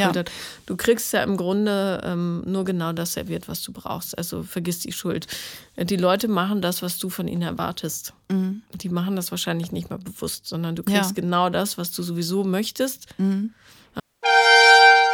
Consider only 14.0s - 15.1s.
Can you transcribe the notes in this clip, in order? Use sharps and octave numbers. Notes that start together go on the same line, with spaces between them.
A#4 F5 G5